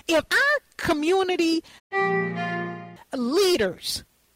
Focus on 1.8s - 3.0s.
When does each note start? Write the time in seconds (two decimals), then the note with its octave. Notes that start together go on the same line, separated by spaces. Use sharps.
1.93 A#2 F3 G#3 G4
2.36 F4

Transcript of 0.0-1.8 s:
If our community